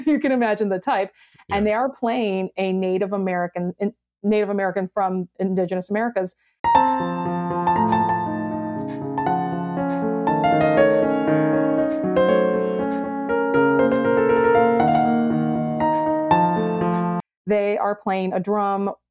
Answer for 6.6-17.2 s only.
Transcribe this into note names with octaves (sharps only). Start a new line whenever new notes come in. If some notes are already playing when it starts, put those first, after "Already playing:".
A#5
C4 A5
F3
F3
F3
A5
A2 A#5
A5
A2
A5
D#4
D#4
C#3
C#3
A5
F3 F#5
F3
C#4
A3
D#3 A5
F5
D#3
D#5
A3 C#5
C#4
D#3
C#4
D#4
F#3
C5
A3 C#5
A3
C#4
C#4
C#4 A#4
C#3 A#4
A#3 C5
C5
A#2 A#4
A4
A#3 A#4
A4
A#4
A#2 F5
D#3 F#5
F5
F#5
A#3
D#3
D#3
D#4 A#5
D#4
F3 A5
A3
F3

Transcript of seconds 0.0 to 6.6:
you can imagine the type, yeah. and they are playing a Native American Native American from Indigenous Americas.